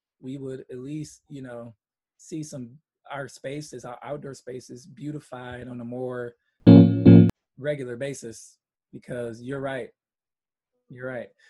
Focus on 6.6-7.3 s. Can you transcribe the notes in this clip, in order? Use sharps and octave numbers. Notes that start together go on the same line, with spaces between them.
A2 F3 A#3 C#4
A2 F3 A#3 C#4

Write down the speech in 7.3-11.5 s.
regular basis. Because you're right, you're right.